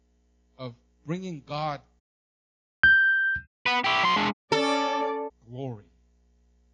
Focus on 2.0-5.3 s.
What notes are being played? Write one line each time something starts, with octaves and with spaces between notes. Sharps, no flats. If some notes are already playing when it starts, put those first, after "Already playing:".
G6
B3 B4
E4 G4
F#3 C6
G#3 D4
C#4 A4 D5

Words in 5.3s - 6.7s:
glory.